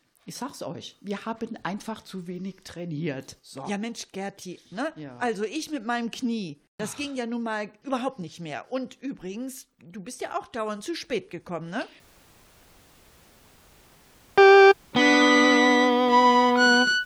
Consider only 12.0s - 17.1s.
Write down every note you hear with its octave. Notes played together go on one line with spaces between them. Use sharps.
G4
B3 D4 B6
B5
F#6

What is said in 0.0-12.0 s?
Ich sag's euch, wir haben einfach zu wenig trainiert. So. Ja, Mensch, Gerti, ne? Ja. Also ich mit meinem Knie. Das ging ja nun mal überhaupt nicht mehr. Und übrigens, du bist ja auch dauernd zu spät gekommen, ne?